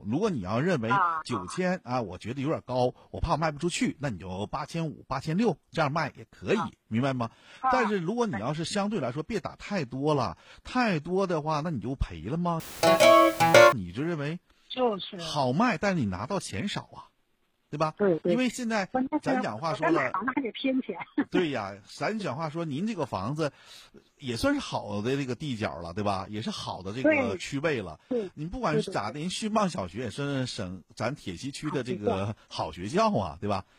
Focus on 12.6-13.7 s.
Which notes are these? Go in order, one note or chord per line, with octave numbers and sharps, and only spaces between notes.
E3 F#3
E4 C#5 D#5
E3
D4 F4 A#4 C#5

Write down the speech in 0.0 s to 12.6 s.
如果你要认为啊九千啊，我觉得有点高，我怕我卖不出去，那你就八千五、八千六这样卖也可以，明白吗？但是如果你要是相对来说别打太多了，太多的话，那你就赔了吗？